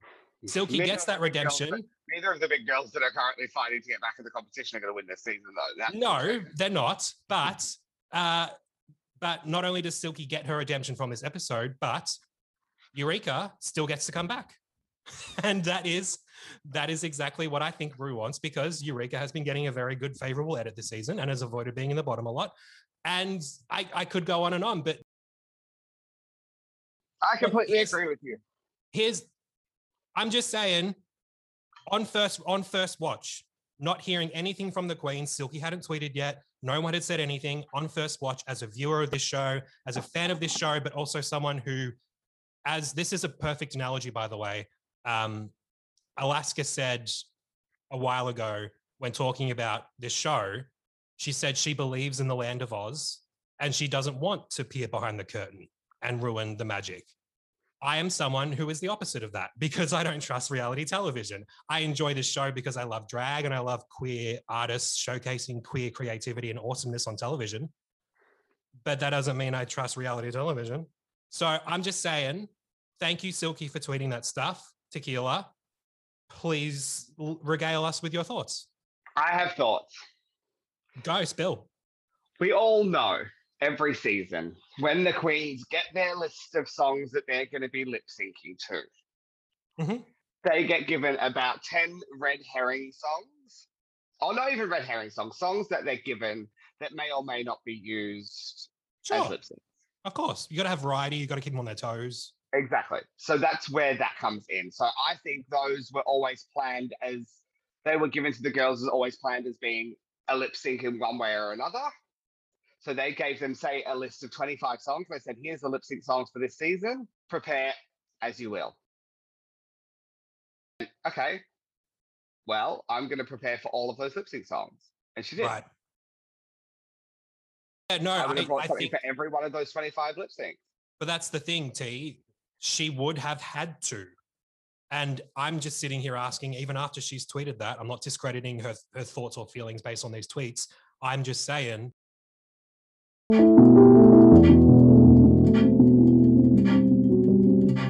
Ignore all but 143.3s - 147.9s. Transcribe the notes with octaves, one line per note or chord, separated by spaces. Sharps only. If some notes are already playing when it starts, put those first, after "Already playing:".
Already playing: A3
E4
B2
G4
A3
E4
E2
B2
E1
A3
E2
B2
A3
C4
B2
E4
A3
C4
G3
C4
B2
F#4
G3
C4
C3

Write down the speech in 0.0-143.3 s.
Silky neither gets that redemption. Girls, neither of the big girls that are currently fighting to get back in the competition are going to win this season, though. That's no, they're not. But uh, but not only does Silky get her redemption from this episode, but Eureka still gets to come back, and that is that is exactly what I think Ru wants because Eureka has been getting a very good, favorable edit this season and has avoided being in the bottom a lot. And I, I could go on and on, but I completely agree with you. Here's I'm just saying, on first on first watch, not hearing anything from the Queen. Silky hadn't tweeted yet. No one had said anything on first watch as a viewer of this show, as a fan of this show, but also someone who, as this is a perfect analogy, by the way. Um, Alaska said a while ago when talking about this show, she said she believes in the land of Oz and she doesn't want to peer behind the curtain and ruin the magic. I am someone who is the opposite of that because I don't trust reality television. I enjoy this show because I love drag and I love queer artists showcasing queer creativity and awesomeness on television. But that doesn't mean I trust reality television. So I'm just saying, thank you, Silky, for tweeting that stuff. Tequila, please regale us with your thoughts. I have thoughts. Go, spill. We all know every season when the queens get their list of songs that they're going to be lip syncing to. Mm-hmm. They get given about 10 red herring songs. or not even red herring songs, songs that they're given that may or may not be used sure. as lip syncs. Of course. You got to have variety. You got to keep them on their toes. Exactly. So that's where that comes in. So I think those were always planned as they were given to the girls as always planned as being a lip sync in one way or another. So they gave them, say, a list of 25 songs. They said, here's the lip sync songs for this season. Prepare as you will. Okay. Well, I'm going to prepare for all of those lip sync songs. And she did. Right. Yeah, no, I would have I, brought I something think, for every one of those 25 lip syncs. but that's the thing, T. She would have had to. And I'm just sitting here asking, even after she's tweeted that, I'm not discrediting her, her thoughts or feelings based on these tweets. I'm just saying,